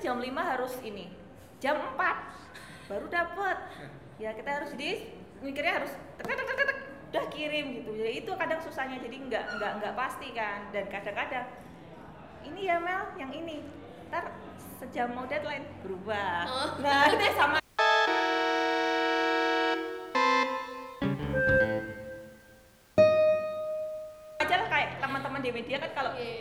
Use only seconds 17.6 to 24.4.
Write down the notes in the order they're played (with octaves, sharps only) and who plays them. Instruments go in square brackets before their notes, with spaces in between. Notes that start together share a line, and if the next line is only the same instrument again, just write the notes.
[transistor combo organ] A4 D#5 E5 G#5 A5
E4 F#4 A#4
C4 B4 C5 A5
[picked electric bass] C#3 G3 C#4
C#2 D3
[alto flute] C5
[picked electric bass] G1 C#2
A2
[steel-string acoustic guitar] D#5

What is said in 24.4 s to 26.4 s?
aja lah kayak teman-teman di media kan kalau Iya.